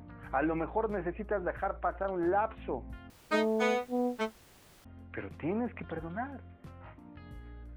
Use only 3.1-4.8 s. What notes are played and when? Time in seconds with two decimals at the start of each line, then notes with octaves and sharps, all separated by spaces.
3.31 A3 D#4
3.60 B3
3.90 B3
4.19 A3